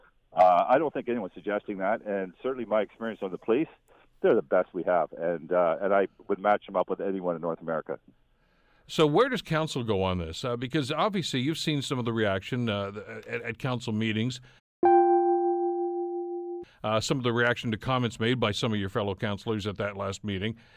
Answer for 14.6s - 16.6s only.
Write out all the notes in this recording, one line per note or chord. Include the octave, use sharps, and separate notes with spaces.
F4 G5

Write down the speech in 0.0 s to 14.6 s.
Uh, I don't think anyone's suggesting that, and certainly my experience on the police, they're the best we have, and uh, and I would match them up with anyone in North America. So where does council go on this? Uh, because obviously you've seen some of the reaction uh, at, at, council meetings,